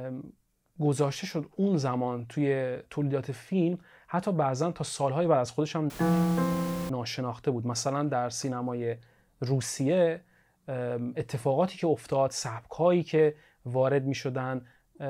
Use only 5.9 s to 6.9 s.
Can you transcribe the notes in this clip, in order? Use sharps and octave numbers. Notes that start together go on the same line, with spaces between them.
E3 F3
C4